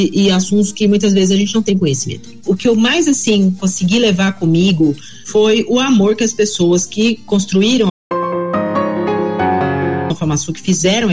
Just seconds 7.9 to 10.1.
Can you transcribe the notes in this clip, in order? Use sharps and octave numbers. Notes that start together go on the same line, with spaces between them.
F3 C5 C6
C#6
F3 C5 C6
G#2 D#5 D#6
G#2 C#5 C#6
F3
G#4 G#5
F3
F#2 F#4 F#5
C#3
F3